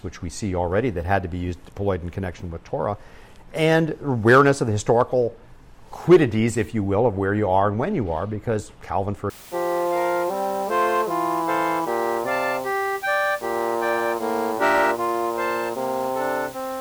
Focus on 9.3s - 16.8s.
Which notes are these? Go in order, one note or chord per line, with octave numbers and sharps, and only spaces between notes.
F3 G4
A#4 F5
G3 C4
A3 F4 C5
E3 F4
A4 C5 F5
A#2 G4
C3 D5 F5 A5
G4
D5 G5
A#2 G4
D5 G5
A2 A#3
A#2 D4 G4 A#4 E5
A#2 F4
C5 F5 A5
C3 A#3
D4 A4
C4